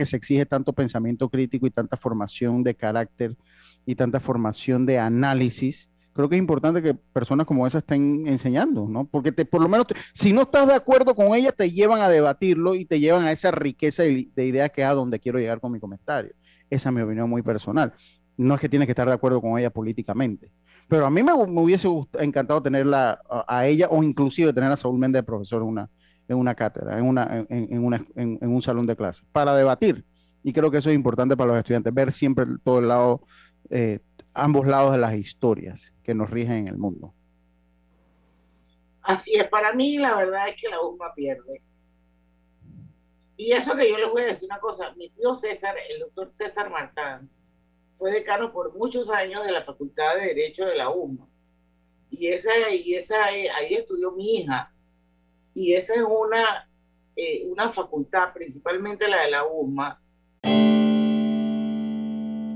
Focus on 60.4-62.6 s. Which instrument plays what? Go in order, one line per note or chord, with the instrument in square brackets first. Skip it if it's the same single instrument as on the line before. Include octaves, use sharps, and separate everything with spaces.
[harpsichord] D2 A3 D4 G4 C6